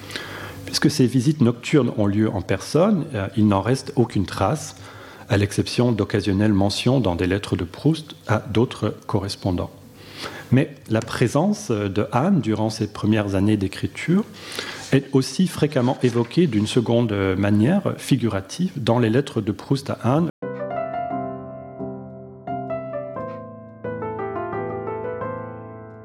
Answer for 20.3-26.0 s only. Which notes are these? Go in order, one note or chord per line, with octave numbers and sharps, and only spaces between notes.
C3 G3 C4 B4
D5
F5
E5
F5
C3 G3 C4 F5
C3 G3 C4
C3 G3 C4 F5
E5
D5
A2 E3 B3 C5
A2 E3 B3 B4
A4
G4
F4
A2 E3 B3 G4
G4
A4
B4
A2 E3 B3 C5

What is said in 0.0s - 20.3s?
Puisque ces visites nocturnes ont lieu en personne, euh, il n'en reste aucune trace, à l'exception d'occasionnelles mentions dans des lettres de Proust à d'autres correspondants. Mais la présence de Anne durant ses premières années d'écriture est aussi fréquemment évoquée d'une seconde manière figurative dans les lettres de Proust à Anne